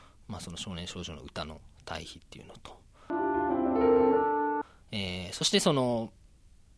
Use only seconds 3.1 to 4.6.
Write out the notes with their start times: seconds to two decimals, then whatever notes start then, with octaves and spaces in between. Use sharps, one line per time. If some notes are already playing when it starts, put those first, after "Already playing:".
Already playing: D4 E4 F4
3.19 G4
3.34 F4
3.50 C4 E4
3.65 D4
3.75 A4
3.81 A#4
3.96 A4
4.11 D4 A4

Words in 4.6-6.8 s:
えー、そしてその